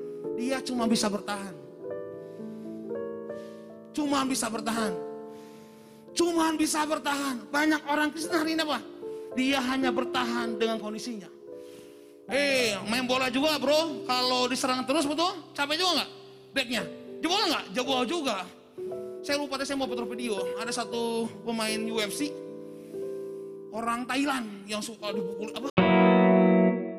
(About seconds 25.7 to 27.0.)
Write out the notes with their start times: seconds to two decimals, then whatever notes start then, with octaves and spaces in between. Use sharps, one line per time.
25.78 F#3 A#3 B3 E4